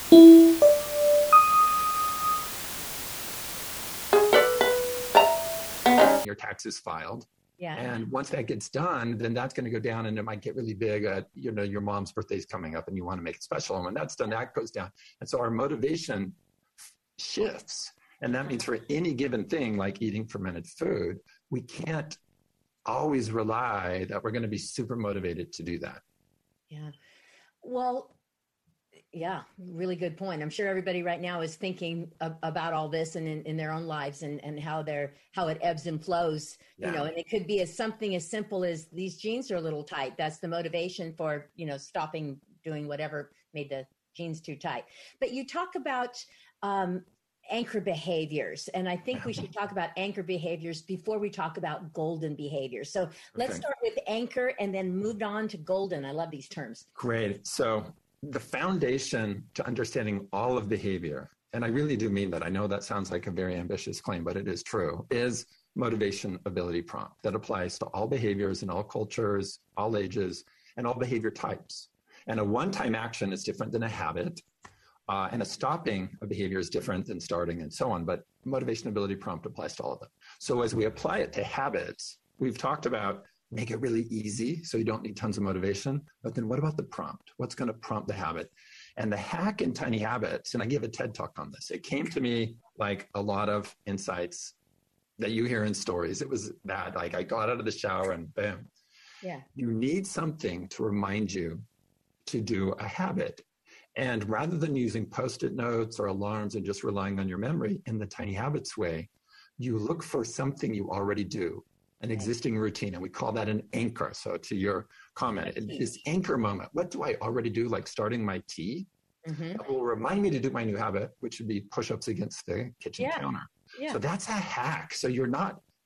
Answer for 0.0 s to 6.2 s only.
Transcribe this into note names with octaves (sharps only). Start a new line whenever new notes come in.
E4
D5
D#6
G#4
A4 B4 D5
B4
D5 E5 A#5
B3
G3 C#4 D#4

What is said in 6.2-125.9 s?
your taxes filed. Yeah. And once that gets done, then that's going to go down and it might get really big at, you know, your mom's birthday's coming up and you want to make it special. And when that's done, that goes down. And so our motivation shifts and that means for any given thing like eating fermented food, we can't always rely that we're going to be super motivated to do that. Yeah. Well, yeah, really good point. I'm sure everybody right now is thinking about all this and in, in, their own lives and, and how they're how it ebbs and flows. Yeah. You know, and it could be as something as simple as these jeans are a little tight. That's the motivation for you know stopping doing whatever made the jeans too tight. But you talk about um, anchor behaviors. And I think we should talk about anchor behaviors before we talk about golden behaviors. So let's okay. start with anchor and then move on to golden. I love these terms. Great. So the foundation to understanding all of behavior, and I really do mean that. I know that sounds like a very ambitious claim, but it is true, is motivation ability prompt that applies to all behaviors in all cultures, all ages, and all behavior types. And a one time action is different than a habit. Uh, and a stopping of behavior is different than starting and so on, but motivation ability prompt applies to all of them. So as we apply it to habits, we've talked about make it really easy so you don't need tons of motivation. But then what about the prompt? What's going to prompt the habit? And the hack in tiny habits, and I gave a TED talk on this, it came to me like a lot of insights that you hear in stories. It was that like I got out of the shower and bam. Yeah. You need something to remind you to do a habit. And rather than using post it notes or alarms and just relying on your memory in the tiny habits way, you look for something you already do, an existing routine. And we call that an anchor. So, to your comment, this anchor moment, what do I already do, like starting my tea? Mm-hmm. That will remind me to do my new habit, which would be push ups against the kitchen yeah. counter. Yeah. So, that's a hack. So, you're not